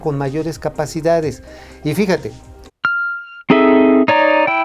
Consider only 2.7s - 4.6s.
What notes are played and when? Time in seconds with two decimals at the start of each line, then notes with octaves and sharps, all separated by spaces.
2.85 F6
3.50 C4 D#4 G#4 A4 E5
4.08 D#4 C#5 D5 A#5
4.47 E4 G5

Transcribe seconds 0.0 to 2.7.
con mayores capacidades. Y fíjate,